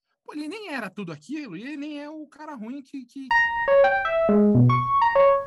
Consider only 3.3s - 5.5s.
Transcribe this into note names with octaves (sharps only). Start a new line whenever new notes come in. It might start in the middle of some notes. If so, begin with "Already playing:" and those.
A#5
C#5
G5
E5
G#3
B2
C#6
A#5
C#5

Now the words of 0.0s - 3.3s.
Pô, ele nem era tudo aquilo e ele nem é o cara ruim que, que,